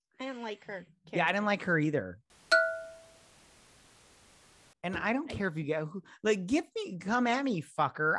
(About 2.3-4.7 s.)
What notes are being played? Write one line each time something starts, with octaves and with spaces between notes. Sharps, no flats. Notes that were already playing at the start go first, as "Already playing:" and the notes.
E5 F6 F#6